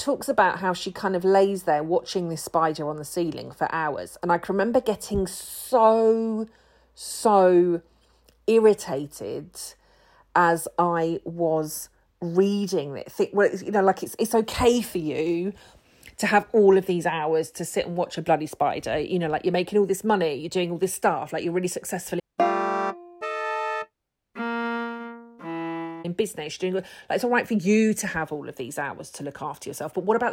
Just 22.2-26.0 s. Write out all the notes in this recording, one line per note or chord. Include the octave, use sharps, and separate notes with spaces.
G3 A3 F4 G4
A4 D#5 A5
A#3
E3